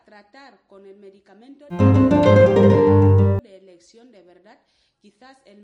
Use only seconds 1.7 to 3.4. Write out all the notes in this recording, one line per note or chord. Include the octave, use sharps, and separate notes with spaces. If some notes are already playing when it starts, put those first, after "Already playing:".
Already playing: F3
G#2 C4
D2 C4
F3 D4
G#2 C5
C5
F3
G4
G3 A#4
C5
D3 A#4
G2
G2
G3